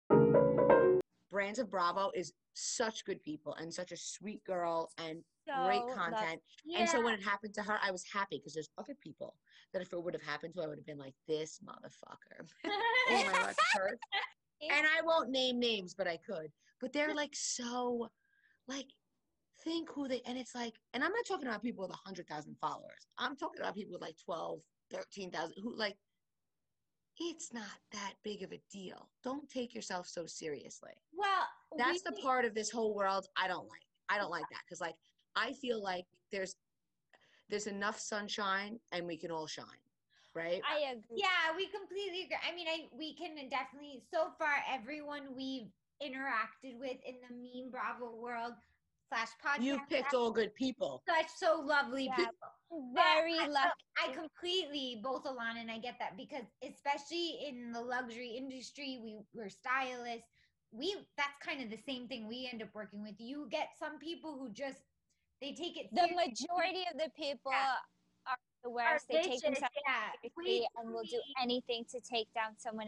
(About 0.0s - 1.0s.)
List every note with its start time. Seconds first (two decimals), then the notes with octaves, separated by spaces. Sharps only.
0.10 D2 C#3 E3 A3 G#4 A#4
0.34 B4 C#5
0.58 B4 C#5
0.70 A#4 C5
0.81 F#4